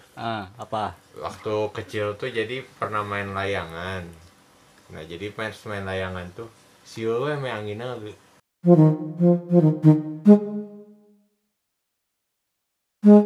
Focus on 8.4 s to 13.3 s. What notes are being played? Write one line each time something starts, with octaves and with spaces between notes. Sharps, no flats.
F3
D#3
F3
F3
D#3
D#3
G#3
G#3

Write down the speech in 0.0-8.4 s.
ah apa Waktu kecil tuh jadi pernah main layangan. Nah, jadi main main layangan tuh siul emang anginnya nge-